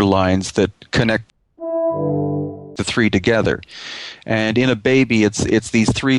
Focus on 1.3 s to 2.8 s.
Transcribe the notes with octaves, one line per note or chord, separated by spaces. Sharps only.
E4
G2 D3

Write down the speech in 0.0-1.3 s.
lines that connect